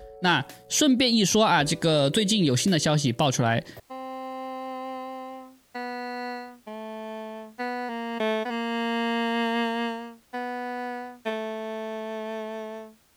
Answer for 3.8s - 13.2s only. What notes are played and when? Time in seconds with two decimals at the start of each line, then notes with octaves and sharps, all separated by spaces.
3.91 C4
5.75 B3
6.67 A3
7.59 B3
7.89 A#3
8.20 A3
8.45 B3
8.50 A#3
10.34 B3
11.26 A3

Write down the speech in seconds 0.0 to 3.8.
那顺便一说啊，这个最近有新的消息爆出来。